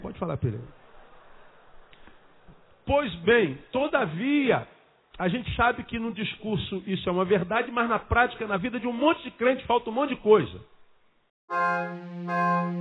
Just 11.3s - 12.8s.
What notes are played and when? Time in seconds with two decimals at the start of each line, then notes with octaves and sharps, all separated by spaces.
11.49 F3 F4 G#4 C5 F5 G#5
12.27 F4 G#4 C5 F5 G#5